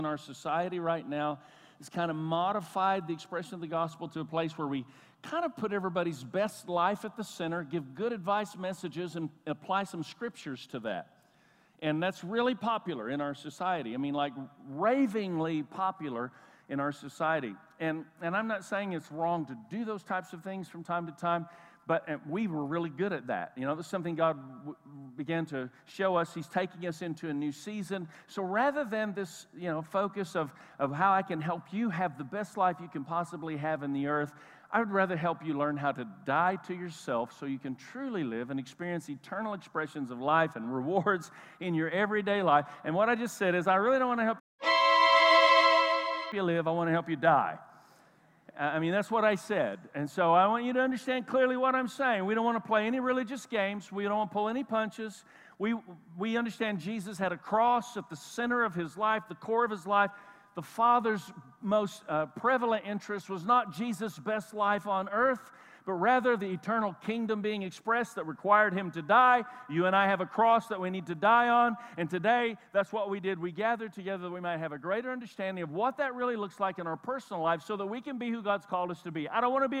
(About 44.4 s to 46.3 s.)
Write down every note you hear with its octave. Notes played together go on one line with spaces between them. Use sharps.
E4 C#5 E5 C6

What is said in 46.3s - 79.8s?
you live, I want to help you die. I mean, that's what I said. And so I want you to understand clearly what I'm saying. We don't want to play any religious games, we don't want to pull any punches. We, we understand Jesus had a cross at the center of his life, the core of his life. The Father's most uh, prevalent interest was not Jesus' best life on earth, but rather the eternal kingdom being expressed that required him to die. You and I have a cross that we need to die on. And today, that's what we did. We gathered together that we might have a greater understanding of what that really looks like in our personal life so that we can be who God's called us to be. I don't want to be